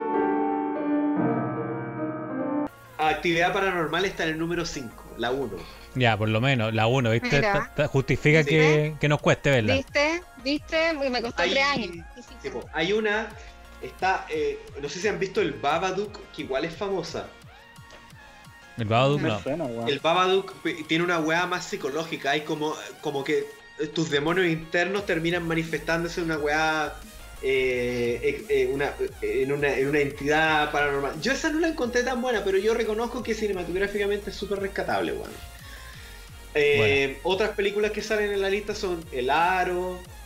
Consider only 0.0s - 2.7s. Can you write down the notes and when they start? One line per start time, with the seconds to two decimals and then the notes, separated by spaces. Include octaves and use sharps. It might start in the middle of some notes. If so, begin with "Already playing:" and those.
Already playing: D2 D3 D4 F#4 A4 A#4
0.14 G4
0.76 D4
1.16 C2 A#2 D#4
1.57 A#4
1.98 D#4
2.29 C4
2.39 D4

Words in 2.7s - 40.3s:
Actividad Paranormal está en el número 5, la 1. Ya, por lo menos, la 1, ¿viste? Mira. Ta- ta- Justifica Sí. que, que nos cueste verla. ¿Viste? ¿Viste? Me costó Hay- tres años. Hay una, está, eh, no sé si han visto el Babadook, que igual es famosa. El Babadook no. suena, weón. El Babadook tiene una weá más psicológica, hay como, como que tus demonios internos terminan manifestándose en una weá, eh, eh, una, eh, en, una, en una entidad paranormal. Yo esa no la encontré tan buena, pero yo reconozco que cinematográficamente es súper rescatable. Eh, Otras películas que salen en la lista son El Aro,